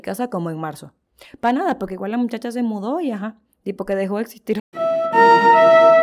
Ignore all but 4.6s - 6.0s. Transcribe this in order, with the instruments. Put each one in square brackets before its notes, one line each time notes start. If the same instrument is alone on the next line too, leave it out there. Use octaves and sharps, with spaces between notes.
[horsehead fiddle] E5
A#4 A#5
E5